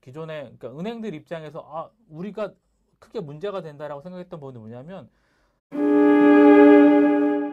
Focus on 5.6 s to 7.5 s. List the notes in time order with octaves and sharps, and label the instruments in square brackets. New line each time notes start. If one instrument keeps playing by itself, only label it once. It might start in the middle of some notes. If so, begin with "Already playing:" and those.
[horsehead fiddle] D4 G#4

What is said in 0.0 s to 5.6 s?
기존에 그러니까 은행들 입장에서 아 우리가 크게 문제가 된다라고 생각했던 부분이 뭐냐면